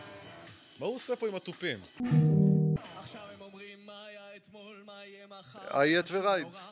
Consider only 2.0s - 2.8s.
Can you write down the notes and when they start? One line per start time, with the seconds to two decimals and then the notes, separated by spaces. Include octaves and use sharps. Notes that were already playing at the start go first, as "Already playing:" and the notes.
Already playing: B3
2.10 D#3
2.30 G3
2.47 G3